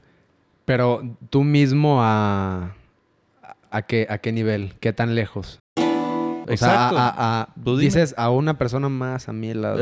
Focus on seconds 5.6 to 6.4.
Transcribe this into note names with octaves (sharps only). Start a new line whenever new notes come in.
E3 B3 D4 B4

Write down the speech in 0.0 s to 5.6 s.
Pero tú mismo a a qué a qué nivel, qué tan lejos.